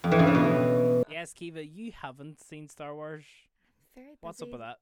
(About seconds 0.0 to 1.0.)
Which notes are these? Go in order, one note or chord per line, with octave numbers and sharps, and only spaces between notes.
F2
E3
C#3
E3
B2